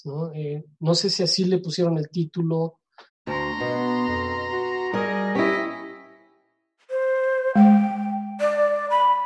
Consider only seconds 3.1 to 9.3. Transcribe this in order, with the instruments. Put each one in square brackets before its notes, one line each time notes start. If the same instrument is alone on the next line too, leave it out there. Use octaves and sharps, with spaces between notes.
[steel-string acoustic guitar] D2 [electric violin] A#5 C6
[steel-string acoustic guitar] B2 [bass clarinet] B3
[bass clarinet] F2
F#4
[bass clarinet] G3 [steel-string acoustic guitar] G#4 A#4 [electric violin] D#5
[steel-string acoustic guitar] C#4 E4 [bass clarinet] G4 [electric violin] D#5 B6
[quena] C5
[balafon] G#3 [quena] G5
[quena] D5
B5